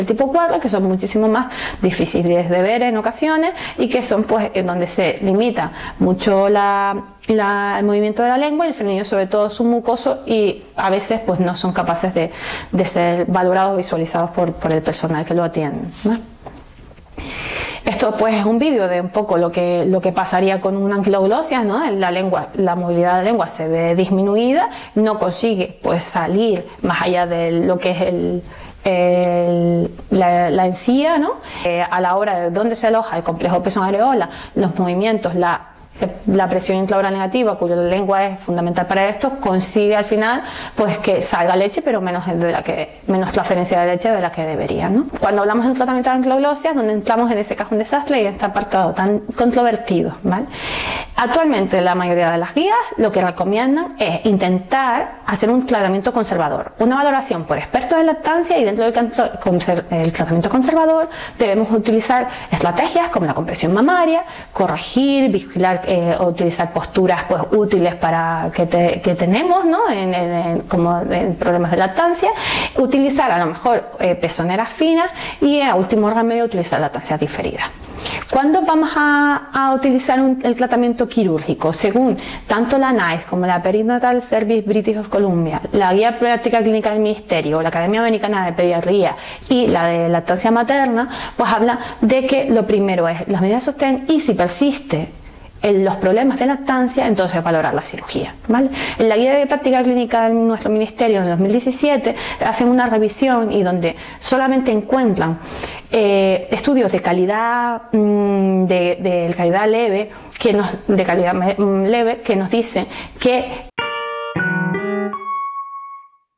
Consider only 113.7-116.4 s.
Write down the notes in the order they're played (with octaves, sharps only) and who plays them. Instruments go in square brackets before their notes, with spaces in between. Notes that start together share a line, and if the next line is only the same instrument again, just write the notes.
[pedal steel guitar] A#4 D5
E3 F#3 F#6
G#3 G4
C#6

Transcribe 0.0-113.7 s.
el tipo 4, que son muchísimo más difíciles de ver en ocasiones y que son pues en donde se limita mucho la el movimiento de la lengua y el frenillo sobre todo es un mucoso y a veces pues no son capaces de, ser valorados, visualizados por, el personal que lo atiende. Esto pues es un vídeo de un poco lo que, lo que pasaría con una anquiloglosia, ¿no? La lengua, la movilidad de la lengua se ve disminuida, no consigue pues salir más allá de lo que es el, la, encía, ¿no? Eh, a la hora de dónde se aloja el complejo pezón areola, los movimientos, la la presión intraoral negativa, cuya lengua es fundamental para esto, consigue al final pues que salga leche, pero menos de la que menos transferencia de leche de la que debería. ¿no? Cuando hablamos del tratamiento de ancloglosias, donde entramos en ese cajón desastre y en este apartado tan controvertido, ¿vale? Actualmente la mayoría de las guías lo que recomiendan es intentar hacer un tratamiento conservador, una valoración por expertos de lactancia y dentro del tratamiento conservador debemos utilizar estrategias como la compresión mamaria, corregir, vigilar eh, o utilizar posturas pues útiles para que, tenemos ¿no? en, como en problemas de lactancia, utilizar a lo mejor eh, finas y a último remedio utilizar lactancia diferida. ¿Cuándo vamos a, utilizar el tratamiento quirúrgico? Según tanto la NICE como la Perinatal Service British of Columbia, la Guía Práctica Clínica del Ministerio, la Academia Americana de Pediatría y la de lactancia materna, pues habla de que lo primero es las medidas de sostén y si persiste en los problemas de lactancia, entonces valorar la cirugía. En la guía de práctica clínica de nuestro ministerio en 2017 hacen una revisión y donde solamente encuentran eh, estudios de calidad mm, de, calidad leve que nos, de calidad mm, leve que nos dicen que